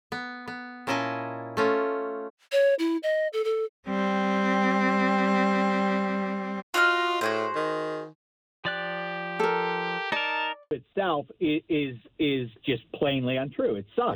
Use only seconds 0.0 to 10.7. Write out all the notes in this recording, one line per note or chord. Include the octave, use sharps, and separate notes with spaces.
B3
B3
A#2 C#4 E4 D#5 G#5 A5
A3 C#4 F4
C#5
E4
D#5
A4
A4
G3 C4
F4 F#4 D#5 F6
A2 F#4 G#4 C5
D#3
F3 G4 D5 F#6
A4 A#4
D#4 A#4 D5 A5